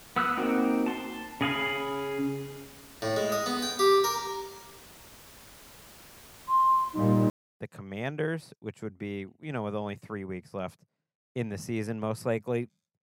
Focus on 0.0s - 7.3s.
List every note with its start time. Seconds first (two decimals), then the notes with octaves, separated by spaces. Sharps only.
0.16 B3 E6 F#6
0.37 A#3 C4 D#4 F#4
0.86 A5 C6
1.41 C#3 G#4 F5 B5
3.02 A2
3.16 G#3
3.32 D#5
3.46 B3
3.62 G5
3.79 G4
4.04 A#4
6.48 C6
6.93 A#2 G3 D#4